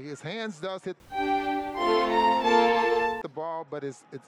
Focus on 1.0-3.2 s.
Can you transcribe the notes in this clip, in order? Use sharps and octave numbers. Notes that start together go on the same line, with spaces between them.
D4 G4 G5
A3 C4 F4 A4 C6
A#5
A#3 F4 A4 A5
A5